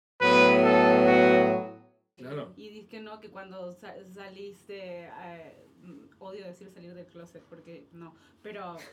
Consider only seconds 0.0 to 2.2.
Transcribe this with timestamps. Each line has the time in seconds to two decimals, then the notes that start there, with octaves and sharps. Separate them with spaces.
0.22 A2 F#3 B3 B4
0.63 A4
1.05 F#4